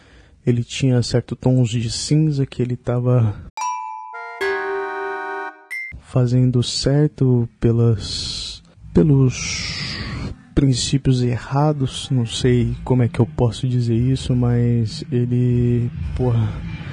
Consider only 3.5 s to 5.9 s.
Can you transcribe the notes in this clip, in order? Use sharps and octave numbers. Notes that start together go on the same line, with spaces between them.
A5 B5
A#4 F5
D#4 F#4 G4 G5 G#6 B6
B6 C7